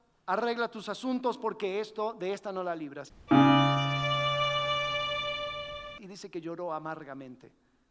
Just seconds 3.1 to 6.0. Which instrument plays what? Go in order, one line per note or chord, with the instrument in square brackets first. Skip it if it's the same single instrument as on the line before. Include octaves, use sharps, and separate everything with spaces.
[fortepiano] C#3 [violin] D5